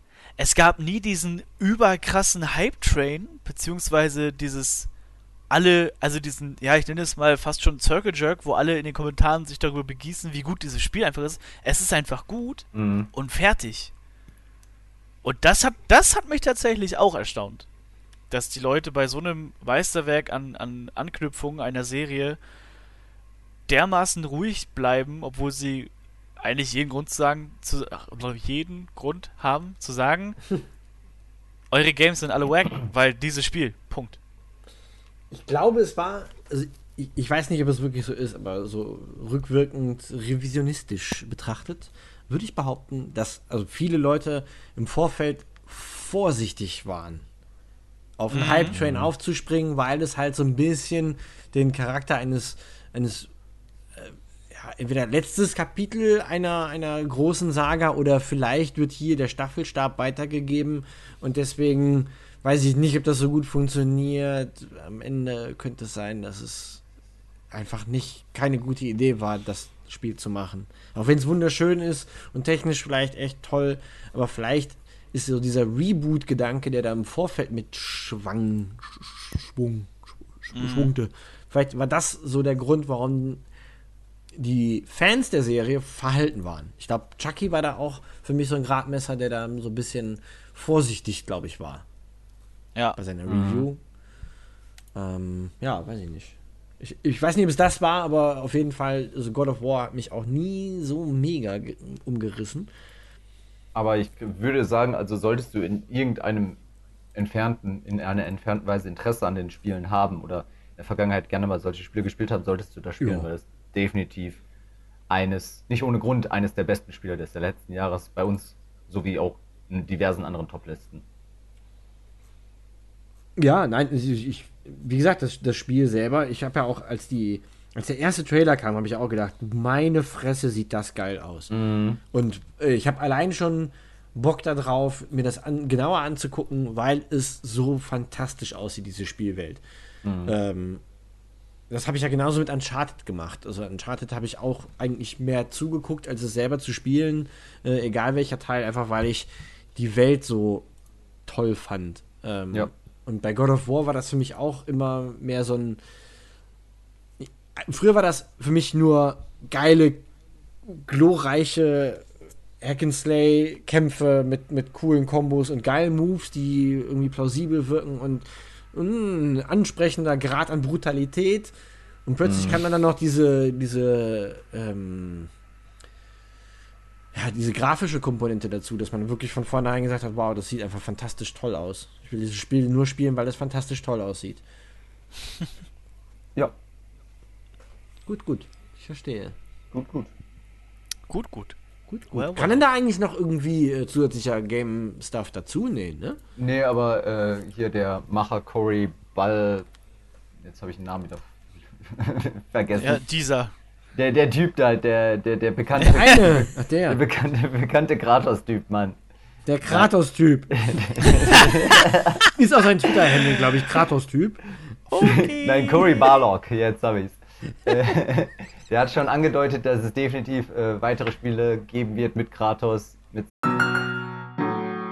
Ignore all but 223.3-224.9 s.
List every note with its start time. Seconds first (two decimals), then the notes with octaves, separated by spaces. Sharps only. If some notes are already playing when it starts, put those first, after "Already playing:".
223.43 B2 F#3 E6
223.60 F6
223.75 F6
224.38 A2 F#3